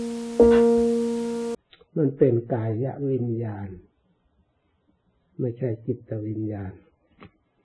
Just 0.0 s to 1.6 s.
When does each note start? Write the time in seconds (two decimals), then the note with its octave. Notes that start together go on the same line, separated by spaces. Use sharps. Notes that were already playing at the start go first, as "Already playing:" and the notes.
Already playing: A#3
0.40 A#3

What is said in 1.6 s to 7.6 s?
มันเป็นกายวิญญาณไม่ใช่จิตวิญญาณ